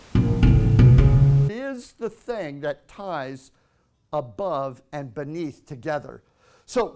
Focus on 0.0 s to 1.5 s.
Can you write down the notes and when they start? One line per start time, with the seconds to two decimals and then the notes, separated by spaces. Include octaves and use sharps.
0.15 A#1
0.43 A2 C#3
0.79 B2
0.98 C#3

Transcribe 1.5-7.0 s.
is the thing that ties above and beneath together. So